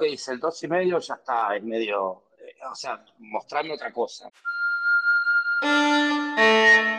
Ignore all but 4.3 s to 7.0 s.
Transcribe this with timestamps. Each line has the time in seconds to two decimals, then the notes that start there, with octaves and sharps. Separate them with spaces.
4.46 F6
5.62 D4
6.37 A3 A#6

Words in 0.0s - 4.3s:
que dice el 2,5 ya está en medio. Eh, o sea, mostrarme otra cosa.